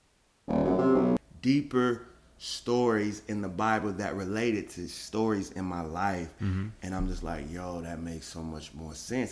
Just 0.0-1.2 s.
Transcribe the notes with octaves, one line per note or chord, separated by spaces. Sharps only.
D#1
F#2
C3
B1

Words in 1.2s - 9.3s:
deeper stories in the Bible that related to stories in my life. Mm-hmm. And I'm just like, yo, that makes so much more sense.